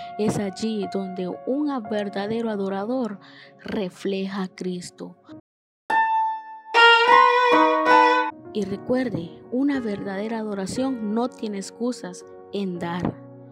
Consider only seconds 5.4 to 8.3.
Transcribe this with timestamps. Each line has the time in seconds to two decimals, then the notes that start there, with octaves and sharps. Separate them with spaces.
5.90 A5
6.74 A#4
7.07 B4 A#5 C6
7.52 D#4 C#6
7.86 B4 F#5 A5